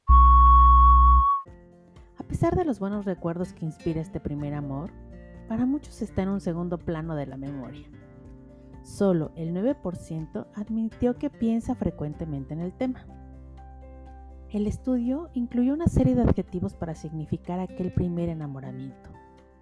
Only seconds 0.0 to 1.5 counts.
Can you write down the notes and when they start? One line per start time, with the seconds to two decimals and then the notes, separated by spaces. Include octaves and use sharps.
0.09 B1 C#6